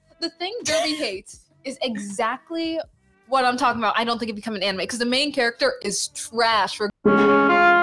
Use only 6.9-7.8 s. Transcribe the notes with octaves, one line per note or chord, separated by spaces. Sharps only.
G#3 C#4
C#4
F4